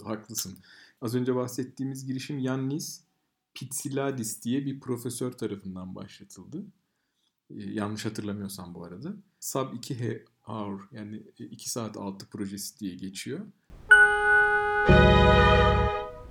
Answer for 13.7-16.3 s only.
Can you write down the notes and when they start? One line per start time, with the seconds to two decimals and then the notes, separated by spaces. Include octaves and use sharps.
13.91 G#4 F#6
14.89 G#1 C#2 F#3 B4 D#5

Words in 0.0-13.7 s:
Haklısın. Az önce bahsettiğimiz girişim Yannis Pitsiladis diye bir profesör tarafından başlatıldı. Ee, yanlış hatırlamıyorsam bu arada. Sub 2 Hour yani 2 saat 6 projesi diye geçiyor.